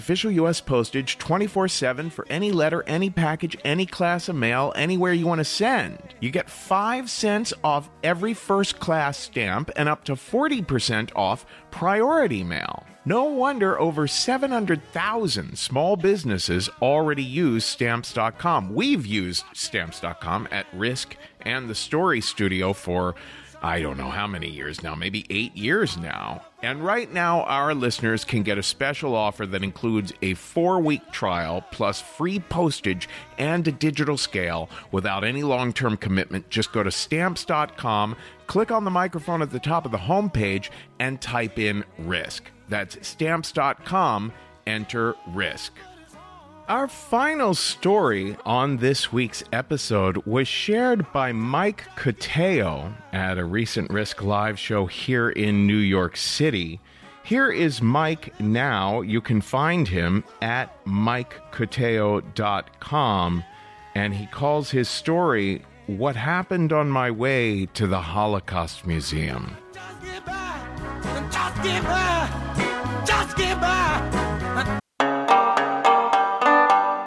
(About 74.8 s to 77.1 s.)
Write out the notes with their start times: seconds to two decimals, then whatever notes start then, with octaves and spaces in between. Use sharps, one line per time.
75.00 C#3
75.28 G3 A#3
75.57 C#3
75.85 G3 A#3
76.13 G3
76.41 B3 D4
76.70 G3